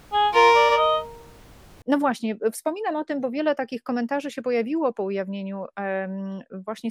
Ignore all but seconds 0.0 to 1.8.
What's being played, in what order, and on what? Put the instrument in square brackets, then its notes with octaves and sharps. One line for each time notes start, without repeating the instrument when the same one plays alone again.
[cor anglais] G#4
[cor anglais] F4 [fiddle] A#4
[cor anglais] D5
D5
D#5